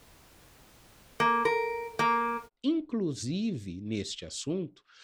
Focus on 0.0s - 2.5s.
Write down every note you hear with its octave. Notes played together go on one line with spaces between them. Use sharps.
A#3
A#4
A#3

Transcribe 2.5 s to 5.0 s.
Inclusive, neste assunto,